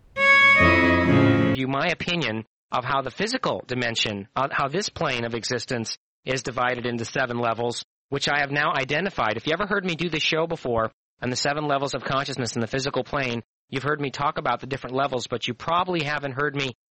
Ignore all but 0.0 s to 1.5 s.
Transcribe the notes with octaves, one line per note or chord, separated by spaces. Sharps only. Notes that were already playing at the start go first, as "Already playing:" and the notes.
C#5
F2 E4 D#5
A2 C#3 F3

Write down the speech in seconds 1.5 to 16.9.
you my opinion of how the physical dimension, uh, how this plane of existence is divided into seven levels, which I have now identified. If you ever heard me do this show before on the seven levels of consciousness in the physical plane, you've heard me talk about the different levels, but you probably haven't heard me